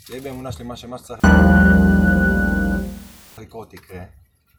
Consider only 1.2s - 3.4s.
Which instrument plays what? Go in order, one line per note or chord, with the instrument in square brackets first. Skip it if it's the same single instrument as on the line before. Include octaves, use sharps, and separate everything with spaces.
[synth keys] A1 D#2 F3 G3 F#6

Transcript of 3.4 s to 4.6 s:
לקרות יקרה,